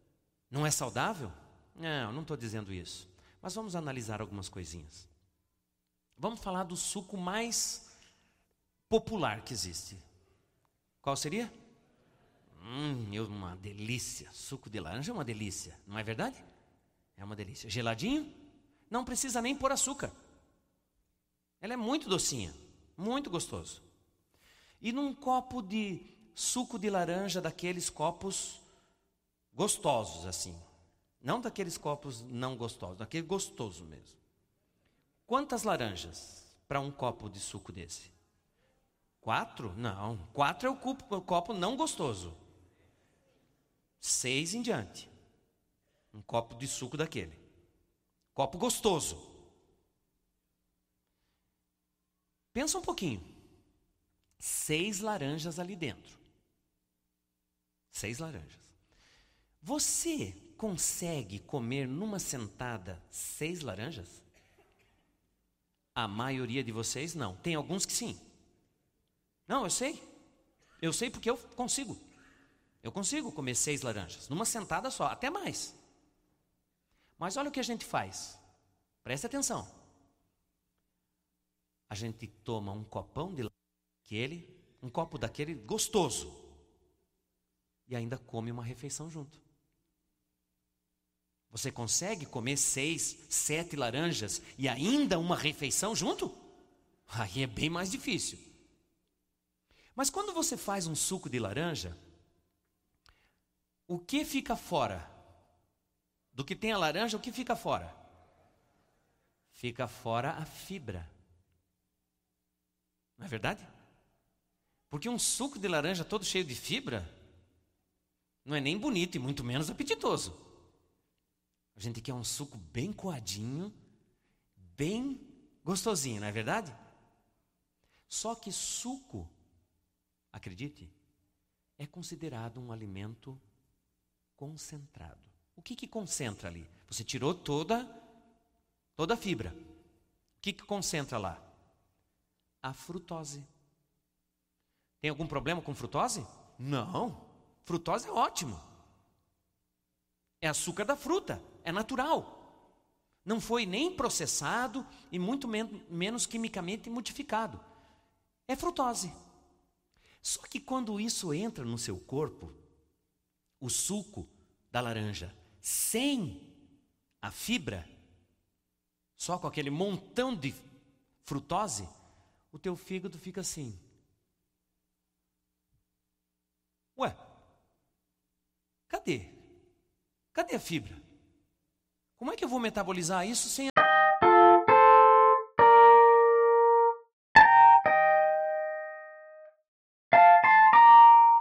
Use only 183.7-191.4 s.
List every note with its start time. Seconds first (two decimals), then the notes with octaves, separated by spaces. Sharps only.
183.77 D#5 G5
184.22 F4 A4
184.68 A4 C5
185.59 A#4 D5
187.36 A5
187.41 G5 A#5
187.86 D#5 G5
190.13 F5 A5
190.44 A5 C6
190.73 A#5 D6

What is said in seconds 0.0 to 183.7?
não é saudável? Não, não estou dizendo isso. Mas vamos analisar algumas coisinhas. Vamos falar do suco mais popular que existe. Qual seria? Hum, uma delícia. Suco de laranja é uma delícia, não é verdade? É uma delícia. Geladinho? Não precisa nem pôr açúcar. Ela é muito docinha, muito gostoso. E num copo de suco de laranja, daqueles copos gostosos assim. Não daqueles copos não gostosos, daquele gostoso mesmo. Quantas laranjas para um copo de suco desse? Quatro? Não. Quatro é o copo, não gostoso. Seis em diante. Um copo de suco daquele. Copo gostoso. Pensa um pouquinho. Seis laranjas ali dentro. Seis laranjas. Você consegue comer numa sentada seis laranjas? A maioria de vocês não. Tem alguns que sim. Não, eu sei. Eu sei porque eu consigo. Eu consigo comer seis laranjas numa sentada só, até mais. Mas olha o que a gente faz. Preste atenção. A gente toma um copão de aquele, um copo daquele gostoso. E ainda come uma refeição junto. Você consegue comer seis, sete laranjas e ainda uma refeição junto? Aí é bem mais difícil. Mas quando você faz um suco de laranja, o que fica fora? Do que tem a laranja, o que fica fora? Fica fora a fibra. Não é verdade? Porque um suco de laranja todo cheio de fibra não é nem bonito e muito menos apetitoso. A gente quer um suco bem coadinho, bem gostosinho, não é verdade? Só que suco, acredite, é considerado um alimento concentrado. O que, que concentra ali? Você tirou toda, toda a fibra. O que, que concentra lá? A frutose. Tem algum problema com frutose? Não. Frutose é ótimo. É açúcar da fruta, é natural. Não foi nem processado e muito men menos quimicamente modificado. É frutose. Só que quando isso entra no seu corpo, o suco da laranja, sem a fibra, só com aquele montão de frutose, o teu fígado fica assim. Ué, cadê? Cadê a fibra? Como é que eu vou metabolizar isso sem